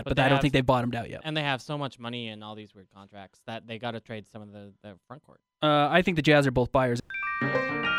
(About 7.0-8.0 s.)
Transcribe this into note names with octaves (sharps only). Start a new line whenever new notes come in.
G6 D7
D6 A#6
C#3 G3 A#3 A#6
C4 C5
D3 A#3
B1 F6 A#6 D#7 F7